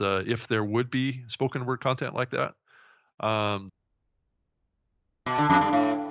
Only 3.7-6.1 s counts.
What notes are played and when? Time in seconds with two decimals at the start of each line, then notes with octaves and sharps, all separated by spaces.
5.26 B2
5.38 D3
5.49 F2
5.61 G2
5.73 A2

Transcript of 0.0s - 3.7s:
uh, if there would be spoken word content like that, um,